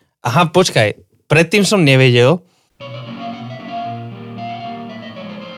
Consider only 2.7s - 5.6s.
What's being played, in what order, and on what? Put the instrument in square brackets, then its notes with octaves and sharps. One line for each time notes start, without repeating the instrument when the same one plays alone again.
[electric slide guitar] B2 C#5
D5
F#3 A#3 C#4
F5
B2 F#5
E5
F#3 A#3 C#4
F5
A#2
G3 A#3
A#2 F5
F#5
G3 A#3 F5
A2 E5
D#5
F3 C#5
G#3
C5
A2 C5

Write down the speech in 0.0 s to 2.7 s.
aha, počkaj, predtým som nevedel,